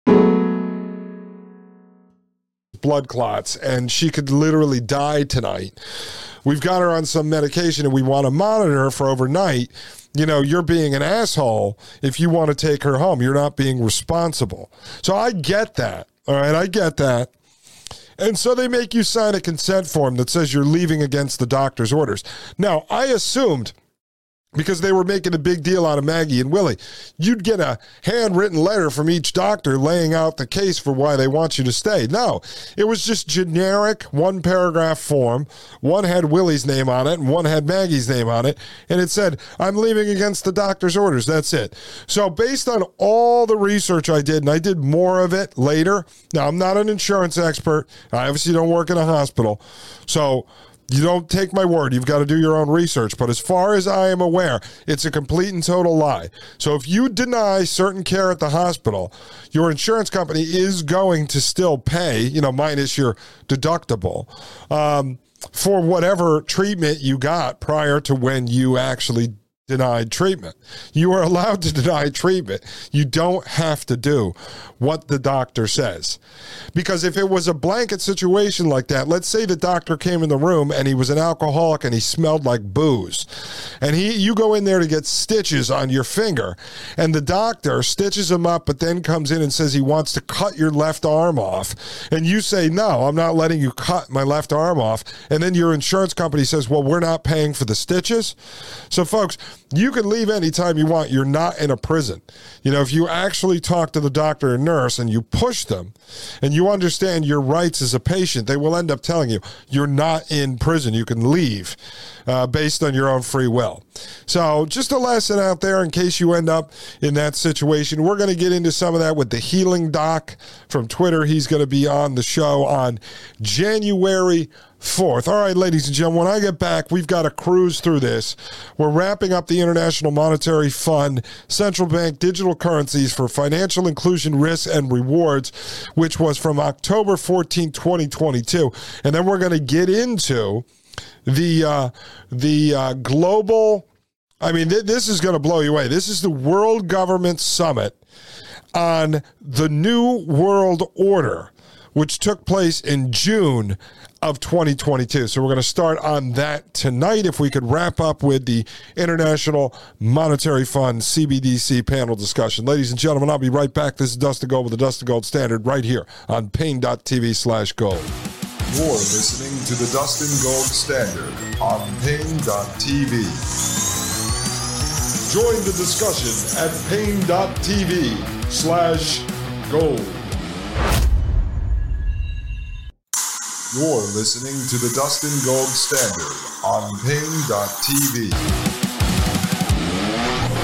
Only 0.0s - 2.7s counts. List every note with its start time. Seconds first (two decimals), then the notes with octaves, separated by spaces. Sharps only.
0.07 F#3 G#3 A3 B3